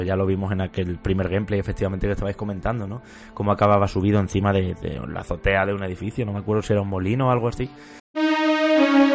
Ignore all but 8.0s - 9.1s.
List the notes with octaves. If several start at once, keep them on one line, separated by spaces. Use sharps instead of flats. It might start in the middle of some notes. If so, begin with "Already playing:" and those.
D#4
C#4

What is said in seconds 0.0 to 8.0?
Ya lo vimos en aquel primer gameplay, efectivamente, que estabais comentando, ¿no? Cómo acababa subido encima de, la azotea de un edificio, no me acuerdo si era un molino o algo así.